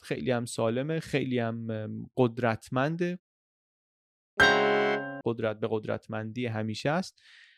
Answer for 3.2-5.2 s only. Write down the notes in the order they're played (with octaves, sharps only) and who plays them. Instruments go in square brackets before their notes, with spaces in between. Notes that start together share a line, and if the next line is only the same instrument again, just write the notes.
[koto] C#3 C4 A#5 [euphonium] G#3 [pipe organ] E4 F#4 C6 [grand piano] G6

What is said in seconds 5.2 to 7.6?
قدرت به قدرتمندی همیشه است.